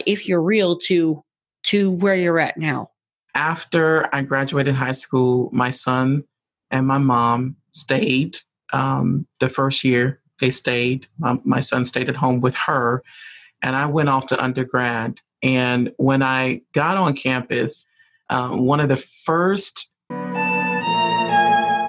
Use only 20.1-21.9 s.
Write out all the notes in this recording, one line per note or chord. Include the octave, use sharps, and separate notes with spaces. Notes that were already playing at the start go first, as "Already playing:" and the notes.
Already playing: D3 F#3 B3
A5
A#2 F3 A3 A#5
G#5